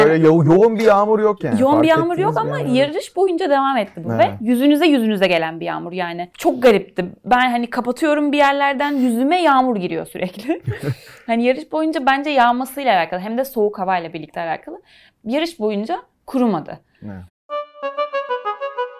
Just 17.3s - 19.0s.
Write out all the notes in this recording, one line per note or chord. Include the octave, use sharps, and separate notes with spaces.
D5
C#5
D5
C#5
B4
G#4
C#5
B4